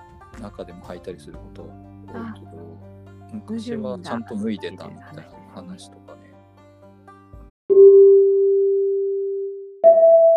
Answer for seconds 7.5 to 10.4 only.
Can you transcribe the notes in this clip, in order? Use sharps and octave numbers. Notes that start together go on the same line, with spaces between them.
G4
E5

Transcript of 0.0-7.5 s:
中でも履いたりすること多いけど、昔はちゃんと脱いでたみたいな話とかね、